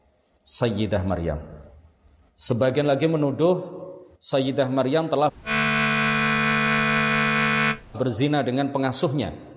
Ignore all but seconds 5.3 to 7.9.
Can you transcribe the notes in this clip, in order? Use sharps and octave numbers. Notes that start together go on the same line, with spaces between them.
D3 A3 B4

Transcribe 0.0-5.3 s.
Sayyidah Maryam. Sebagian lagi menuduh Sayyidah Maryam telah